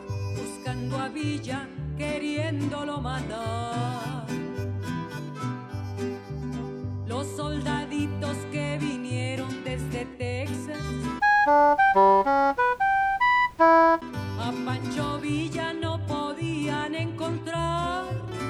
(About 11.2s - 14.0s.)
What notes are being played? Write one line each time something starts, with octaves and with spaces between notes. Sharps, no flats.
G#5
D4
G5
G3
C#4
B4
G5
B5
E4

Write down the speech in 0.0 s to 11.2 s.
buscando a Villa, queriéndolo matar. Los soldaditos que vinieron desde Texas